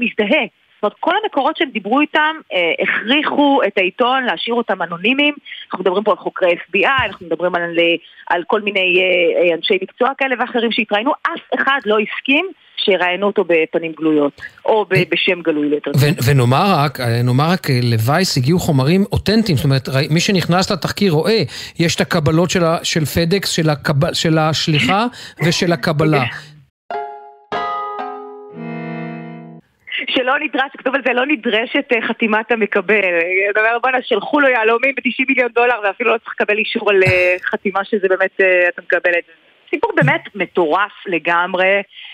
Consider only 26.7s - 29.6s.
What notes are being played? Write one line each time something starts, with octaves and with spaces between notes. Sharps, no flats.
G#4 F5
G#4 A4 C5 F5 B5
C4 F#5
E3 A#3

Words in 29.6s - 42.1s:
שלא נדרש, כתוב על זה, לא נדרשת אה, חתימת המקבל. אתה אומר, בואנה, שלחו לו יהלומים ב-90 מיליון דולר ואפילו לא צריך לקבל אישור על אה, חתימה שזה באמת, אה, אתה מקבל את זה. סיפור באמת מטורף לגמרי.